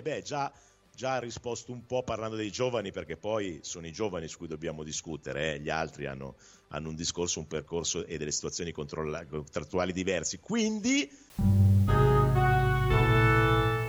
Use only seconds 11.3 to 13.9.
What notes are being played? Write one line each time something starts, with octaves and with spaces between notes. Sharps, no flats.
G2 A#2 G3
A1 G#2 C3 F#3 D#4 G#4
F#4
A#2 E3 A4